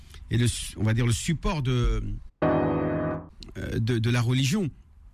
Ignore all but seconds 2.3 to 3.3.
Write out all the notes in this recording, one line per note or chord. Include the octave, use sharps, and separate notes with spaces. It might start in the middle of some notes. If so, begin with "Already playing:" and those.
G#1 E2 E3 D4 F#4 D#5